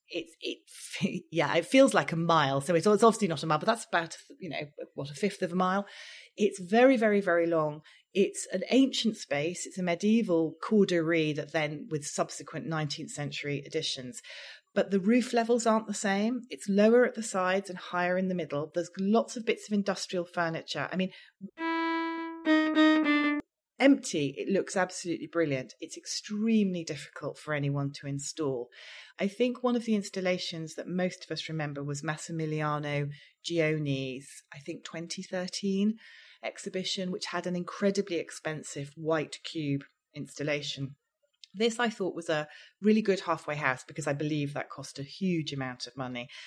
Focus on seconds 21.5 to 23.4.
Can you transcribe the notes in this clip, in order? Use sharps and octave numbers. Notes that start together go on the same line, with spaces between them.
E4
D#4
D#4
D4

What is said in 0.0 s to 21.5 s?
It's it, yeah, it feels like a mile. So it's, it's obviously not a mile, but that's about you know what a fifth of a mile. It's very, very, very long. It's an ancient space. It's a medieval corderie that then, with subsequent 19th century additions, but the roof levels aren't the same. It's lower at the sides and higher in the middle. There's lots of bits of industrial furniture. I mean,